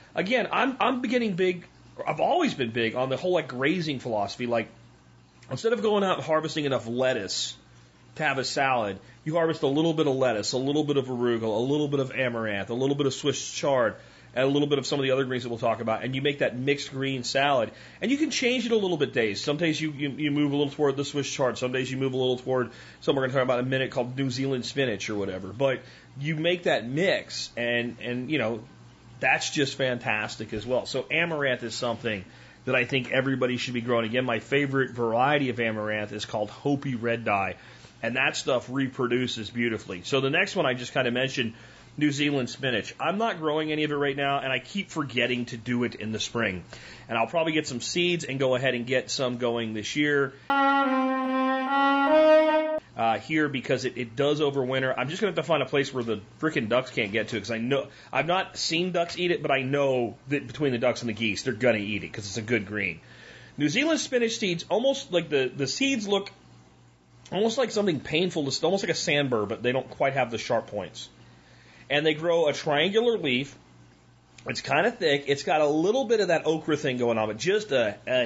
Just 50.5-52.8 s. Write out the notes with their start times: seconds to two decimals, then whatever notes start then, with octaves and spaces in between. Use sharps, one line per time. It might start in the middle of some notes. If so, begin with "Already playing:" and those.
Already playing: C#4
50.86 C4
51.28 C4
51.70 C#4
52.10 D#4